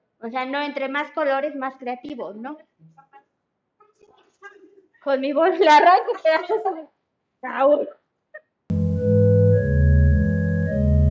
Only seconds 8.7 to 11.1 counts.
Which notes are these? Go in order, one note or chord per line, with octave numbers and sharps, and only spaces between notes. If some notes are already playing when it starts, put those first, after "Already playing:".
Already playing: F#2 E3 G#3
G#2 E3 G#3 B4
D#2 C#3 G#3 C#5
F#2 E3 G#3
D#2 C#3 G#3 D#5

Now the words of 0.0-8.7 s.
O sea, no entre más colores, más creativo, ¿no? Con mi voz le arranco Saúl.